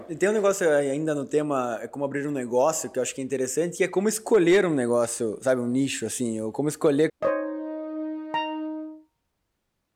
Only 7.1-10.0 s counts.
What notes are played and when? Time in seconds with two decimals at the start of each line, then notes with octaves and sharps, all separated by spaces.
7.22 D#4 C5 C#5 D#5
8.34 A#5